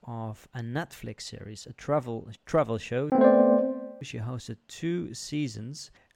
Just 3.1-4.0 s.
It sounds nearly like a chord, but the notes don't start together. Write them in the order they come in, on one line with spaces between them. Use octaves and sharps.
C4 B3 A3 C5 D5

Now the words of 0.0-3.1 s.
of a Netflix series, a travel travel show.